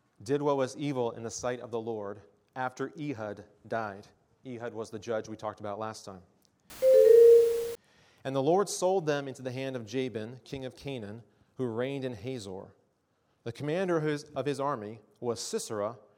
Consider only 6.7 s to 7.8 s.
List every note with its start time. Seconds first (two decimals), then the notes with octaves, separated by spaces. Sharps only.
6.82 C5
6.94 A4
7.05 A#4